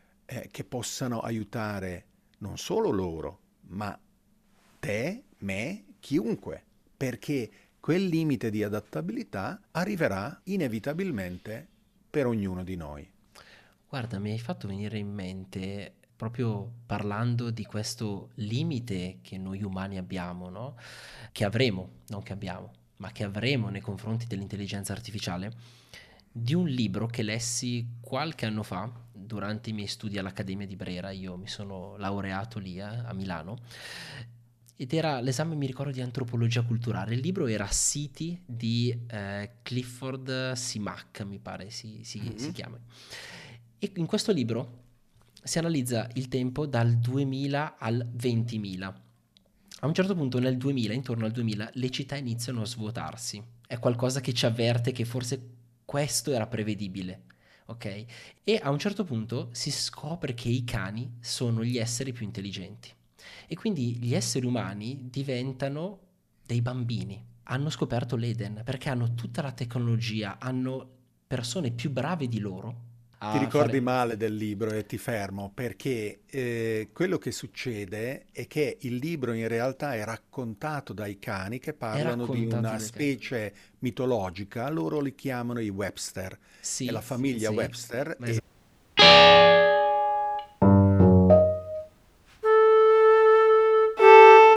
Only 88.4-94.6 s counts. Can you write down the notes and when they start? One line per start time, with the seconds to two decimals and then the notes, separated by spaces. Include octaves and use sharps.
88.99 G#4 D5
90.62 G2
91.00 F#2
91.30 D#5
92.43 A4
94.00 G4 A4